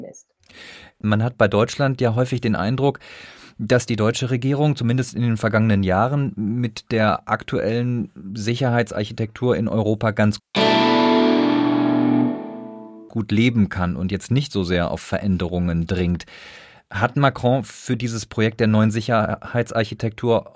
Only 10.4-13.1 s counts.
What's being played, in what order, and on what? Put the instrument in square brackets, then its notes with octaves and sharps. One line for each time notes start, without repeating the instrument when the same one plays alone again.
[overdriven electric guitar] B2 D4 [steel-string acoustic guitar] A3 E4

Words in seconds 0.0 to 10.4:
lässt? Man hat bei Deutschland ja häufig den Eindruck, dass die deutsche Regierung zumindest in den vergangenen Jahren mit der aktuellen Sicherheitsarchitektur in Europa ganz